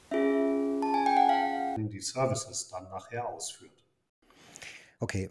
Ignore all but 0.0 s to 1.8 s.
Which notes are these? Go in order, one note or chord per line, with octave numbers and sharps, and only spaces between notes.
C#4 F4 G#4 E5
A5
G#5
G5
F#5
F5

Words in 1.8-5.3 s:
Dingen die Services dann nachher ausführt. Okay,